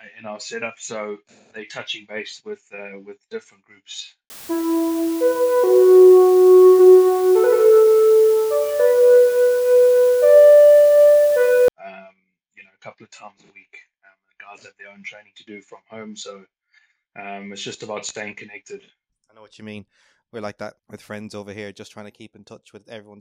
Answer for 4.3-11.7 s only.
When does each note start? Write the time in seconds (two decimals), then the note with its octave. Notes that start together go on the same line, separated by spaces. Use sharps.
4.49 E4
5.21 B4
5.35 B4
5.50 B4
5.64 F#4
6.79 F#4
7.35 A4
7.44 B4
7.52 A4
8.51 D5
8.79 B4
10.22 D5
11.36 B4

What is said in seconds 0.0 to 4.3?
in our setup, so they're touching base with uh, with different groups.